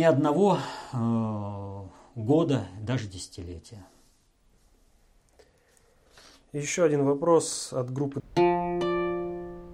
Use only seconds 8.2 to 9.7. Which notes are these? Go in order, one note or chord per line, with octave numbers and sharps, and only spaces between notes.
F3
D5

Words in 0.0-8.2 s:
одного э, года, даже десятилетия. Еще один вопрос от группы